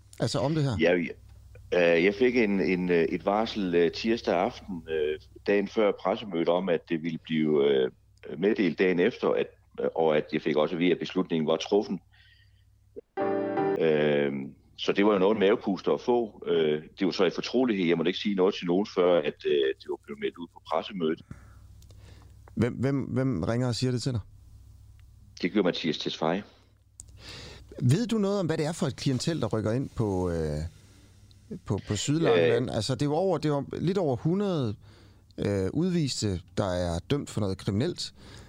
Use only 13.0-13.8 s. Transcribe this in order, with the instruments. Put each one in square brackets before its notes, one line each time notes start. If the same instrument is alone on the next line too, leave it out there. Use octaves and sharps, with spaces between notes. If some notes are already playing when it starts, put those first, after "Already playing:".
[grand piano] A2 G3 D4 G4
D#3 G3 D4 G4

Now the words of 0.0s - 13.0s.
Altså om det her? Ja, ja. jeg fik en, en, et varsel tirsdag aften, dagen før pressemødet, om, at det ville blive meddelt dagen efter, at, og at jeg fik også at vide, at beslutningen var truffen.